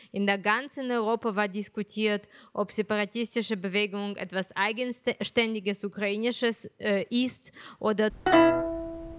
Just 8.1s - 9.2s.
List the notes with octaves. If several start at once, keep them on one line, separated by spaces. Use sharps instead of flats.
F#4
B2 E4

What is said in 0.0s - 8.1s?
In der ganzen Europa war diskutiert, ob separatistische Bewegung etwas eigenständiges ukrainisches äh, ist oder